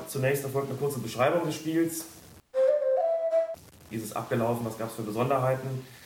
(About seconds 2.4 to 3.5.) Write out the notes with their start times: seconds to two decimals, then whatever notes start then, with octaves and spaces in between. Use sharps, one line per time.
2.55 C5
2.68 D5
2.82 C5
2.97 F#5
3.00 E5
3.31 E5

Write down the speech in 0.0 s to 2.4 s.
Zunächst erfolgt eine kurze Beschreibung des Spiels.